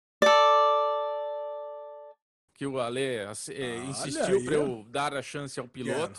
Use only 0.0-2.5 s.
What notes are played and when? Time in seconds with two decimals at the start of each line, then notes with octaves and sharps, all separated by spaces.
0.22 A4 D5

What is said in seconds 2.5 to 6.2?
que o Ale eh, insistiu para eu dar a chance ao piloto.